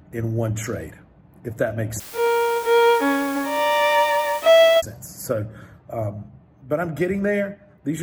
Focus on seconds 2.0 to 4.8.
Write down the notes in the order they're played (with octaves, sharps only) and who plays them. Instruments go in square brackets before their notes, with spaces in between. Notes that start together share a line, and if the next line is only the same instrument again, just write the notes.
[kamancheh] A#4
A#4
C#4
D5 A#5
E5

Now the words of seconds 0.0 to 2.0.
in one trade, if that makes